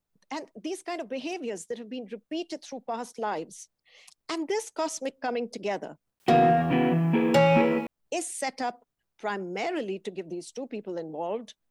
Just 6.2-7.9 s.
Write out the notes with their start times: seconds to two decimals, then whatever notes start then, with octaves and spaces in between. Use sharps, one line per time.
6.28 C#3 E3 A#3 B3 F#4
6.49 E2
6.70 C#3 E3 B3 F#4
6.92 E3
7.13 A#3 E4 G#4 B4
7.34 E3 C#4
7.56 A#3 E4 G#4 B4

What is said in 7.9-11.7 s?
is set up primarily to give these two people involved